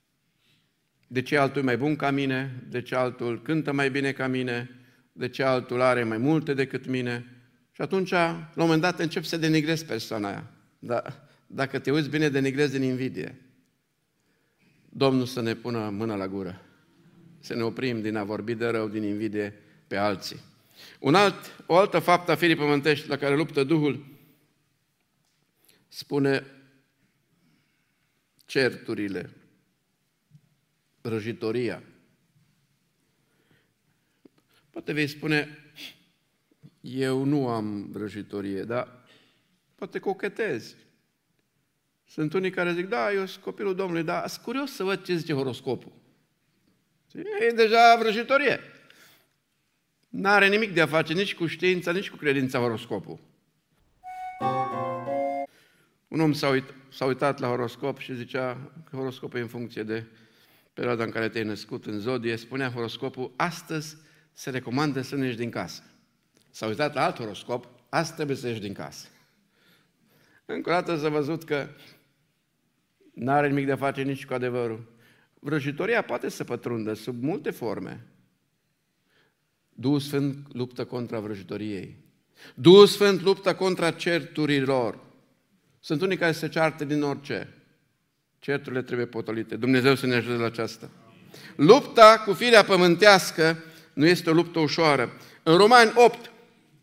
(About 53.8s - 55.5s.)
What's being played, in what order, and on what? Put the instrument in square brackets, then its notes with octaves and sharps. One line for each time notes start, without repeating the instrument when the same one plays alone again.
[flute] F#5
[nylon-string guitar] C3 F#4 G4 [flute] C#6
[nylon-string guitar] B2 F4 [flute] C5
[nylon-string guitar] C#4 [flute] F5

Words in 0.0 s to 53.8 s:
De ce altul e mai bun ca mine? De ce altul cântă mai bine ca mine? De ce altul are mai multe decât mine? Și atunci, la un moment dat, încep să denigrezi persoana aia. Dar dacă te uiți bine, denigrezi din invidie. Domnul să ne pună mâna la gură. Să ne oprim din a vorbi de rău, din invidie pe alții. Un alt, o altă faptă a firii pământești la care luptă Duhul spune certurile, răjitoria. Poate vei spune, eu nu am vrăjitorie, dar poate cochetezi. Sunt unii care zic, da, eu sunt copilul Domnului, dar sunt curios să văd ce zice horoscopul. E deja vrăjitorie. N-are nimic de a face nici cu știința, nici cu credința horoscopul.